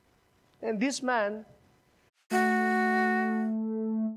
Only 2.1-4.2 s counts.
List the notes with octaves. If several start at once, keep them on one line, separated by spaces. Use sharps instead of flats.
A3 F#4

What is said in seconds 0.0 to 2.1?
And this man